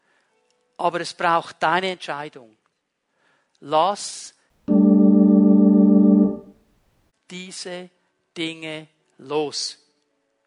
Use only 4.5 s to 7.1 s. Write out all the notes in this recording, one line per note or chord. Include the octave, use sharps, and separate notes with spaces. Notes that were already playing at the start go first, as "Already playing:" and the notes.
G3 A3 D4